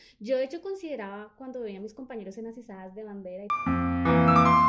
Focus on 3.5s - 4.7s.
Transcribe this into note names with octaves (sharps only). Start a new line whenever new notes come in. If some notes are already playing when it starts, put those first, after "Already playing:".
Already playing: D6
F2
E3 A#3
E6
D6
C6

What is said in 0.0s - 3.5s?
Yo de hecho consideraba cuando veía a mis compañeros en las izadas de bandera y